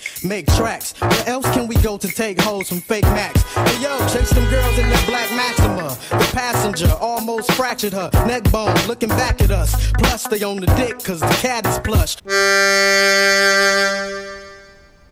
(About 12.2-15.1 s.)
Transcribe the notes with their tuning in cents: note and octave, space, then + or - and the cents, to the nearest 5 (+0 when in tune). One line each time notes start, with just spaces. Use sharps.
G3 +10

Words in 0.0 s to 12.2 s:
Make tracks. Where else can we go to take hoes from fake Max? Hey yo, chase them girls in that black Maxima. The passenger almost fractured her neck bone, looking back at us. Plus, they on the dick, cause the cat is plush.